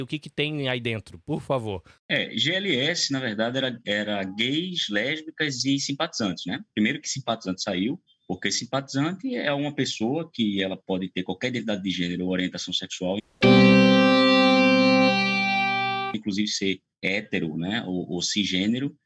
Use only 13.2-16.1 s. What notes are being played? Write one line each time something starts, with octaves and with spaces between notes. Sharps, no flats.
B2 G3 B3 C4 G4